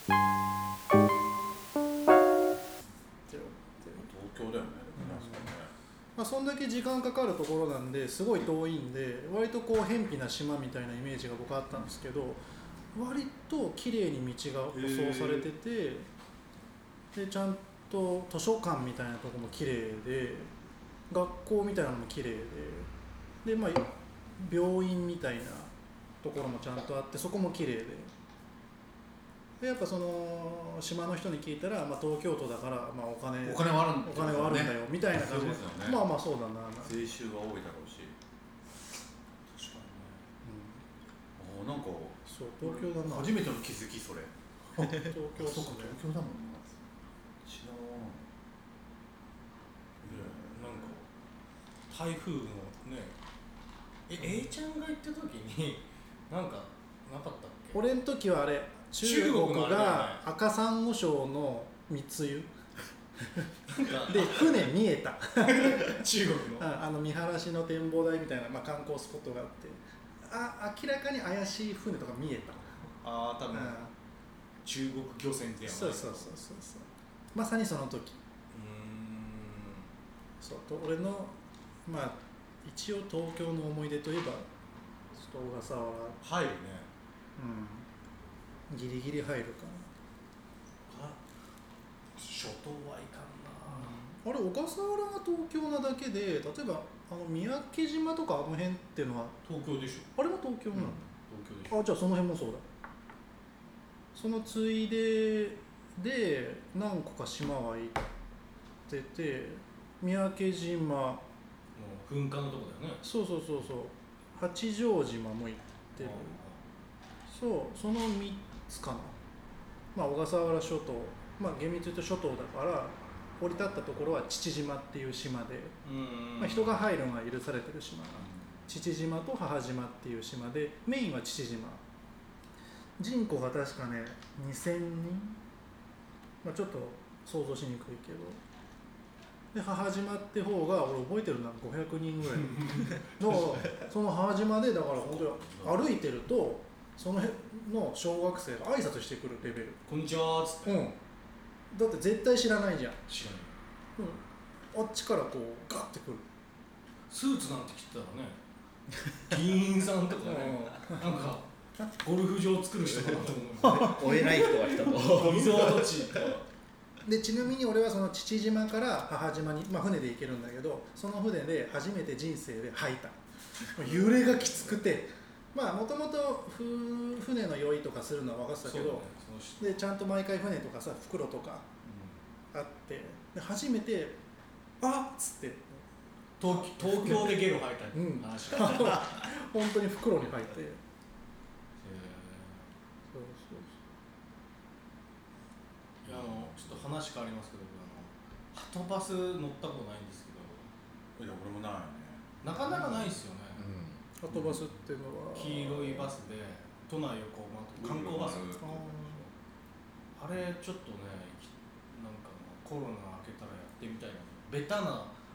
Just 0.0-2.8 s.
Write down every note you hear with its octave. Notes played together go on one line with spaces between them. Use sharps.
G2 G#5 C6
G#2 G4 D5 C#6
C6
D4
D#4 F#4 C#5 F5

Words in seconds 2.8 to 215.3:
て思って、東京だよね、あそこねまあ、そんだけ時間かかるところなんですごい遠いんで割とこう偏僻な島みたいなイメージが僕あったんですけど割と綺麗に道が舗装されててでちゃんと図書館みたいなとこも綺麗で学校みたいなのも綺麗でで、まあ、病院みたいなところもちゃんとあってそこも綺麗で。でやっぱその島の人に聞いたら、まあ、東京都だから、まあ、お金お金はあるんお金はあるんだよみたいな感じ。でそうですよね。まあまあそうだな、税収が多いだろうし。確かうん、あなんかそう東京だな。初めての気づきそれ。東京っそうか東京だもんな。品川になんか台風のね え A ちゃんが行った時に なんかなかったっけ？俺の時はあれ中中国が赤サンゴ礁の密輸。で船見えた。中国の。ああの見晴らしの展望台みたいな、まあ、観光スポットがあって。あ明らかに怪しい船とか見えた、ああ多分。うん。中国漁船ではない。そうそうそうそうそう。まさにその時。うーん。そうと俺のまあ一応東京の思い出といえばちょっと小笠原。入るね。うんギリギリ入るかあ初頭はいかんな、あれ小笠原が東京なだけで例えばあの三宅島とかあの辺っていうのはな東京でしょ。あれも東京なの、東京でしょ。あじゃあその辺もそうだ。そのついでで何個か島は行ってて三宅島。もう噴火のとこだよね。そうそうそうそう。八丈島も行ってる。そうその3 つかなまあ小笠原諸島。まあ厳密に言うと諸島だから降り立ったところは父島っていう島で、まあ、人が入るのが許されてる島父島と母島っていう島でメインは父島。人口が確かね 2000人、まあ、ちょっと想像しにくいけど。で母島って方が俺覚えてるな500人ぐらい。だからその母島でだから本当に歩いてるとその辺の小学生が挨拶してくるレベル。こんにちはーっつって。うん。だって絶対知らないじゃん、知らない。うん、あっちからこうガッてくる。スーツなんて着てたらね議員さんとかねなんかゴルフ場作る人かなと思う 追えない人が来たと。リゾート地でちなみに俺はその父島から母島に、まあ、船で行けるんだけどその船で初めて人生で吐いた。揺れがきつくてまあもともと船の酔いとかするのは分かってたけど、ねでちゃんと毎回船とかさ袋とかあってで初めて「あっ!」つって。東東京でゲロ吐いたうん。本当に袋に入って。そうへそう。ーいやあのちょっと話変わりますけど僕あのはとバス乗ったことないんですけど。いや俺もないよね。なかなかないですよね、そうはとバスっていうのは。黄色いバスで都内横浜と観光バスああれちょっとねきなんかコロナ明けたらやってみたいな。ベタな